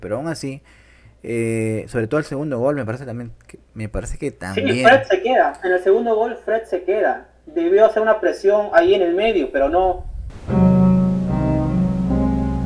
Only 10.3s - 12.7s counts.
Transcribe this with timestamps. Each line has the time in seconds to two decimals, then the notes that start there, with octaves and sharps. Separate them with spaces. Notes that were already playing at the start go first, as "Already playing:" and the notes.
10.48 E2 C3 D#3 F#3 G#3
11.28 C2 C3 D#3 E3 G#3 C4
11.69 F#3
12.09 C2 C3 F#3 G#3 C4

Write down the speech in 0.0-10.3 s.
Pero aún así, eh, sobre todo el segundo gol, me parece también que, me parece que también. Sí, Fred se queda. En el segundo gol, Fred se queda. Debió hacer una presión ahí en el medio, pero no,